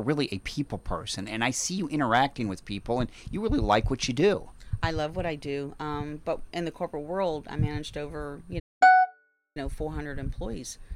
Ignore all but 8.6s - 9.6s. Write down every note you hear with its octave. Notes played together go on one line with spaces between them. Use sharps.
F#5